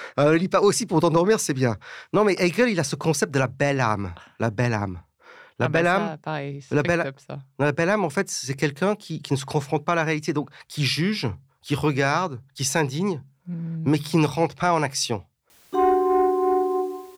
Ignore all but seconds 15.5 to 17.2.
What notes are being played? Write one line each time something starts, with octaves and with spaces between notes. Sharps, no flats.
D4 F#4 G4 F#5 C6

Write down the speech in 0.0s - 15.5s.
Euh, lis pas aussi pour t'endormir, c'est bien. Non, mais Hegel, il a ce concept de la belle âme. La belle âme. La ah belle bah âme. Ça, pareil, la belle, ça. la belle âme, en fait, c'est quelqu'un qui, qui, ne se confronte pas à la réalité, donc qui juge, qui regarde, qui s'indigne, hmm. mais qui ne rentre pas en action.